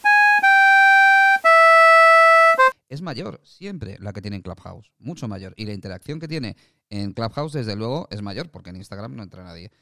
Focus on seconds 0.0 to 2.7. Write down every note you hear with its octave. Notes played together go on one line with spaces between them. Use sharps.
G#5
G5
E5
C5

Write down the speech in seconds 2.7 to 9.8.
es mayor siempre la que tiene en Clubhouse, mucho mayor. Y la interacción que tiene en Clubhouse, desde luego, es mayor, porque en Instagram no entra nadie.